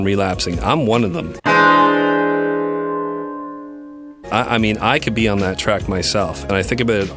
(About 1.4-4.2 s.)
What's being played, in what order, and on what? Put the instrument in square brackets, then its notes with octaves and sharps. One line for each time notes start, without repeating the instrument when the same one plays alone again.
[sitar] E3 G#3 [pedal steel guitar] D4 C5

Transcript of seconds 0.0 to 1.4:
relapsing. I'm one of them.